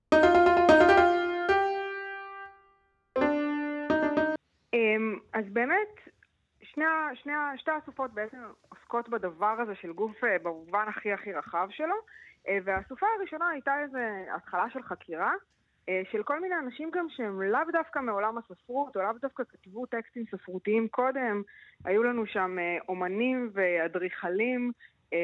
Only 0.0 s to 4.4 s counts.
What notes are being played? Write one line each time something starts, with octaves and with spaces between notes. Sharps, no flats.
D#4
F4
F4
F4
F4
D#4
F4
G4
F4
G4
C4
D4
D#4
D4
D#4